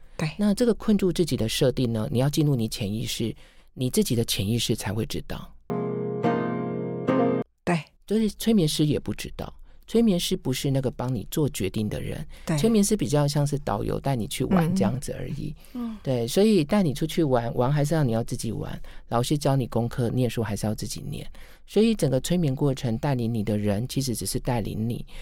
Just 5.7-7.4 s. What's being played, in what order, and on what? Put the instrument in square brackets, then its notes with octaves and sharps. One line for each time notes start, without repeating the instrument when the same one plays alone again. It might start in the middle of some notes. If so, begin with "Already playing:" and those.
Already playing: [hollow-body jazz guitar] C3 F3 G#3 [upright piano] A#3
[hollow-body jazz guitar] C3 F3 G#3 D#4 [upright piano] A#3
[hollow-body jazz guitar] C3 F3 G#3 D#4 [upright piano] C4
[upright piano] A#3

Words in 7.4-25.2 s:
对就是催眠师也不知道，催眠师不是那个帮你做决定的人，催眠师比较像是导游带你去玩嗯这样子而已。嗯，对，所以带你出去玩，玩还是要你要自己玩，老师教你功课，念书还是要自己念。所以整个催眠过程带领你的人，其实只是带领你，